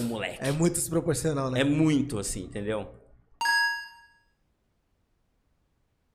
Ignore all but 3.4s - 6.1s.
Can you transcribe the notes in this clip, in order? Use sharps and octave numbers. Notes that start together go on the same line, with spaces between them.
A#5 G#6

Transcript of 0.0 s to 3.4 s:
O moleque. É muito desproporcional, né? É muito, assim, entendeu?